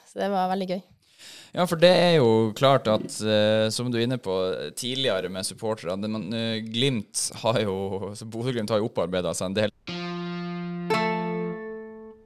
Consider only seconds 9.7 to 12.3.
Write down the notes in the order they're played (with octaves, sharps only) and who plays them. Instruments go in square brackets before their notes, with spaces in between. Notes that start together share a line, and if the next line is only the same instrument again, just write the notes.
[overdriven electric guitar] F3
[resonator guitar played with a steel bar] A3 A4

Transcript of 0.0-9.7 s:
Så det var veldig gøy. Ja, for det er jo klart at, eh, som du er inne på tidligere med supportere det- eh, Glimt har jo Bodø-Glimt har jo opparbeida seg en del